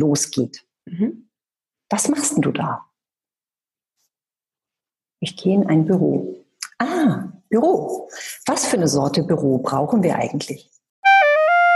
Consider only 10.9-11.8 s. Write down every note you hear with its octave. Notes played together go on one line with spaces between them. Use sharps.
G5
D5
D#5
F5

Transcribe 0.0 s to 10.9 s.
losgeht. Mhm. Was machst du da? Ich gehe in ein Büro. Ah, Büro. Was für eine Sorte Büro brauchen wir eigentlich?